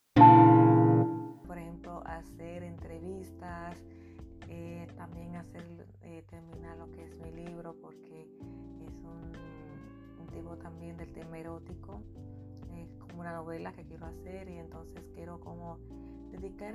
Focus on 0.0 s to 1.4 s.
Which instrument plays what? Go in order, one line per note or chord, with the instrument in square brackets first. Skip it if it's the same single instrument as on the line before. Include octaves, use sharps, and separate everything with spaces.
[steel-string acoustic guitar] A#2 C#3 E3 [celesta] D4 A5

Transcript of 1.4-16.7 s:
por ejemplo, hacer entrevistas, eh, también hacer eh, terminar lo que es mi libro porque es un, tipo también del tema erótico, es como una novela que quiero hacer y entonces quiero como dedicar